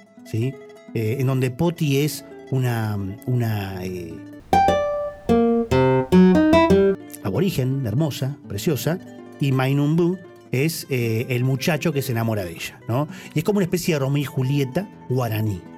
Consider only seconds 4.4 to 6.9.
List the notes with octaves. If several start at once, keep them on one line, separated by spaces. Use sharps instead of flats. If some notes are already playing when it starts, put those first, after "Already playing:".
G5
D5
A#3
C3
F#3
D#4
E4
G3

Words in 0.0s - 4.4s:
¿sí? En donde Poti es una, una eh,